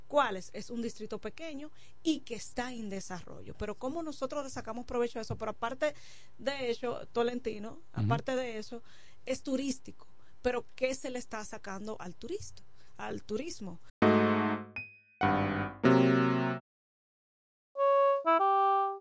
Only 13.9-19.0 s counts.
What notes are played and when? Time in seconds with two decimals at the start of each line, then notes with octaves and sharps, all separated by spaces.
14.02 G#2 A3 F#4 D#5
14.76 D#7
15.21 G#1 G2 F#5
15.83 C3 F#3 A#3
17.78 C#5
18.26 E4
18.39 G4